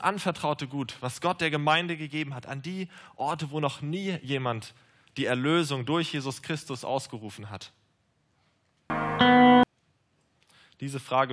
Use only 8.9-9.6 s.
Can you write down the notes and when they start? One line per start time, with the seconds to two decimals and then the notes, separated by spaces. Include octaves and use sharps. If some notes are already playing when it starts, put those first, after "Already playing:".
Already playing: G#1 G#2 D#3 A#3
9.21 B3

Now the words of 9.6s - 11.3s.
Diese Frage